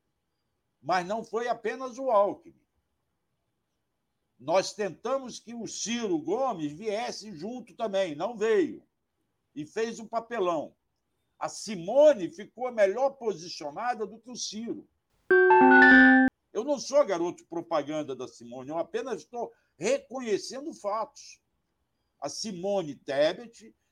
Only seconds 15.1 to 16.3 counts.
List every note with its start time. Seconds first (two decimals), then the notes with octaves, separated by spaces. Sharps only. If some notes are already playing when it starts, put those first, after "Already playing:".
15.31 F#4 G6
15.50 A5
15.61 C4
15.71 F#6
15.82 A6
15.91 C4 G6